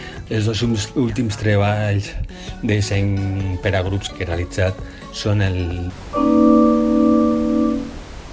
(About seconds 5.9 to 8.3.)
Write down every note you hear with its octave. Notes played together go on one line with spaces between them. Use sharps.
A#3 C#4 D#4 B4 D5 D6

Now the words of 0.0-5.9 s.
Els dos últims treballs de disseny per a grups que he realitzat són el